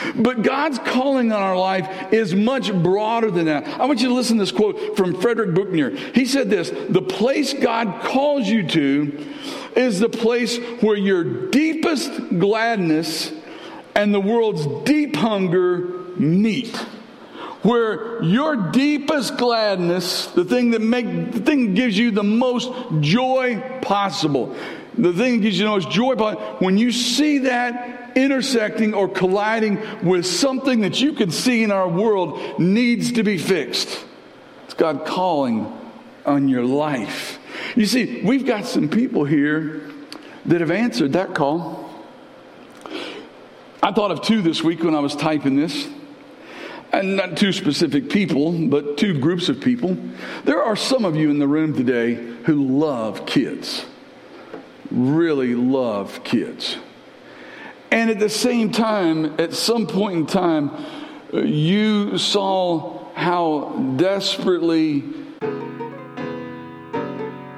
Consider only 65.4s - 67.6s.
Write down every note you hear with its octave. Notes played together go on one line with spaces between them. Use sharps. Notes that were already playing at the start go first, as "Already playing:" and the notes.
C#3 E3 G#3 B3 A4
A#4
A#4
C#5
C5
C#3 E3 G#3 B3 C5
C#3 F#3 B3 D4 A#4
A4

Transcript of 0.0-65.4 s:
But God's calling on our life is much broader than that. I want you to listen to this quote from Frederick Buechner. He said this The place God calls you to is the place where your deepest gladness and the world's deep hunger meet where your deepest gladness, the thing that make the thing gives you the most joy possible, the thing that gives you the most joy but when you see that intersecting or colliding with something that you can see in our world needs to be fixed. It's God calling on your life. You see, we've got some people here that have answered that call. I thought of two this week when I was typing this and not two specific people, but two groups of people. There are some of you in the room today who love kids, really love kids. And at the same time, at some point in time, you saw how desperately